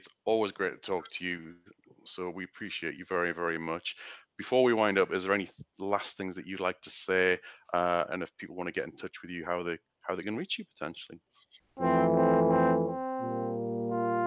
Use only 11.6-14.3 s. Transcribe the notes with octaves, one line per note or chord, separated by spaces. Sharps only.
F2 E3 A3 C4
C4
C4
C4
A#2 G3 A#3
F4